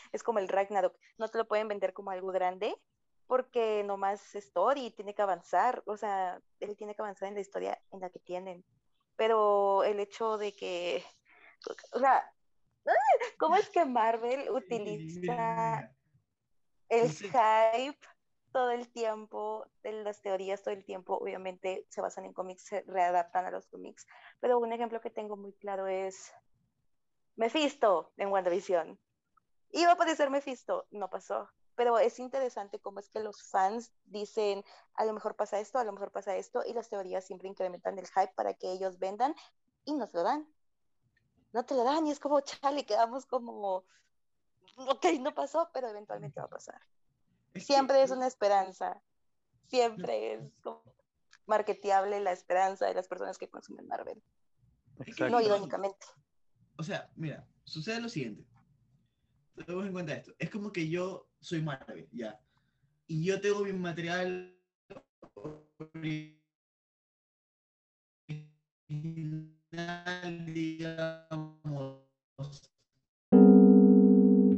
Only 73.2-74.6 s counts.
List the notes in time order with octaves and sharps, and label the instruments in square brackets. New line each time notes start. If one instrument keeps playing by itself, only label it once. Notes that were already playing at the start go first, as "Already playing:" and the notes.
[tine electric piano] G3 B3 C4 G#4 A#4